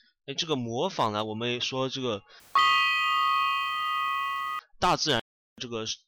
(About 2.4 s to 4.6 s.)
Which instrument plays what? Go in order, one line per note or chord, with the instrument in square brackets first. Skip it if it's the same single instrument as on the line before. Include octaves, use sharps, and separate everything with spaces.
[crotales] C#6 D#6 B6 G7